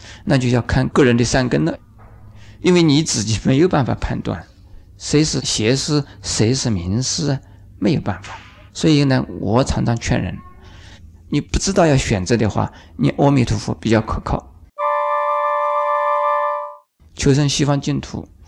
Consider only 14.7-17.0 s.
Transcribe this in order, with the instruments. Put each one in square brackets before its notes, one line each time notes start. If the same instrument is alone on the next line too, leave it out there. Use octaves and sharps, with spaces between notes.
[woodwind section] D5 A5 B5 C6 D6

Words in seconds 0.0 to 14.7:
那就要看个人的善根了，因为你自己没有办法判断谁是邪师，谁是名师，没有办法。所以呢，我常常劝人。你不知道要选择的话，你阿弥陀佛比较可靠。